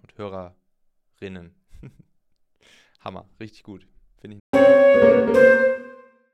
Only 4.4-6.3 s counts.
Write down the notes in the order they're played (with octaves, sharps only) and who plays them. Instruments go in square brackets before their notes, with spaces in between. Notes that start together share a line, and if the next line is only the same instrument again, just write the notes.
[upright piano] C4 [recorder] C#5
[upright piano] B3
A#3
B3
A#3
[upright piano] B3 [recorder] C5